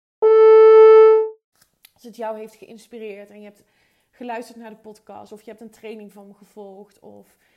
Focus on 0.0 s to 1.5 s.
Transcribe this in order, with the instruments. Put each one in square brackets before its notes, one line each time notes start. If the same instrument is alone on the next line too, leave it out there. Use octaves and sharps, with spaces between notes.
[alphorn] A4